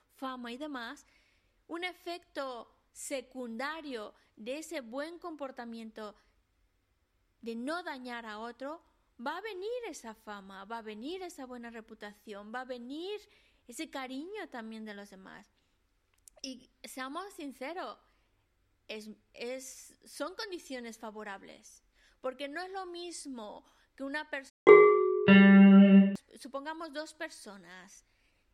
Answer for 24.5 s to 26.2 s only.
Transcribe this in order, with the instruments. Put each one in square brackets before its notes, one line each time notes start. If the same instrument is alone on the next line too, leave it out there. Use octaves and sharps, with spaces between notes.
[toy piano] F#4 G#4
[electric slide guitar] G3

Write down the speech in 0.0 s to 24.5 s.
fama y demás, un efecto secundario de ese buen comportamiento de no dañar a otro, va a venir esa fama, va a venir esa buena reputación, va a venir ese cariño también de los demás. Y seamos sinceros, es, son condiciones favorables, porque no es lo mismo que una